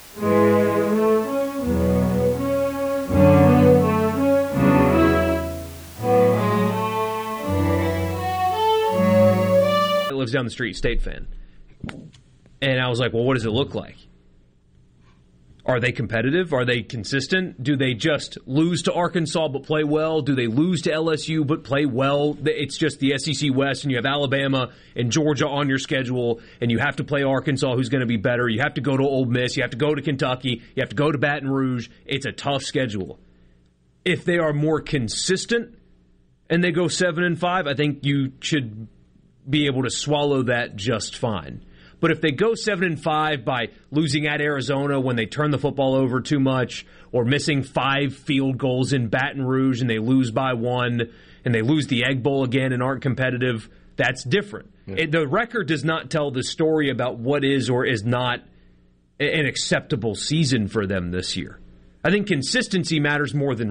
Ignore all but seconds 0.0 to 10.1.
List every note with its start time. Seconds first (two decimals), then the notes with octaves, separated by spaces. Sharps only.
0.18 G#2 E3 G#3
0.91 A3
1.27 C#4
1.63 E2 B2 F#3 B3
2.35 C#4
3.09 F#2 D3 F#3 C#4
3.44 B3
3.81 A3
4.17 C#4
4.53 E2 C#3 F#3 D4
4.90 E4
5.98 A2 F#3 B3
6.34 G#3
6.70 A3
7.43 F#2 E3 D4
7.79 E4
8.16 F#4
8.52 A4
8.88 G#2 F#3 C#5
9.60 D5